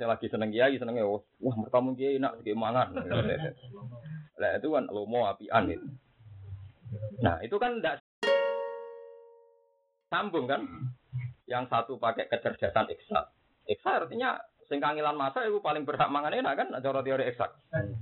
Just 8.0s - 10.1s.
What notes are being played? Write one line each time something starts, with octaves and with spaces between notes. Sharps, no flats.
A#4 C#5